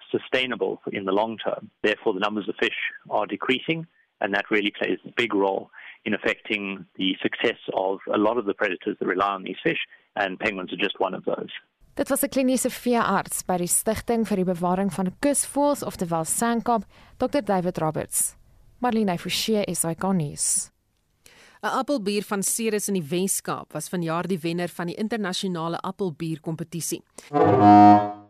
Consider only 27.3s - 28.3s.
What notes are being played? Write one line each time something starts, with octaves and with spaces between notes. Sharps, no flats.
D3
E3
G#2
C3
G#2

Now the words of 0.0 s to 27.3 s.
sustainable in the long term. Therefore, the numbers of fish are decreasing, and that really plays a big role in affecting the success of a lot of the predators that rely on these fish, and penguins are just one of those. Dit was 'n kliniese veearts by die Stichting vir die Bewaring van Kusvoëls, oftewel SANKAP, Dr. David Roberts. Marlene Forsie is hy konnies. 'n Appelbier van Ceres in die Wes-Kaap was vanjaar die wenner van die internasionale appelbierkompetisie.